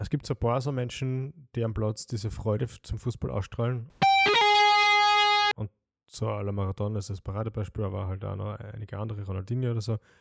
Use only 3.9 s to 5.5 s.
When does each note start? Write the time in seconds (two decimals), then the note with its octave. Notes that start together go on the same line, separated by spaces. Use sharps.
4.03 G5
4.26 G#4
4.34 A#4
4.41 G#4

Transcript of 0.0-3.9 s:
Es gibt so ein paar so Menschen, die am Platz diese Freude zum Fußball ausstrahlen.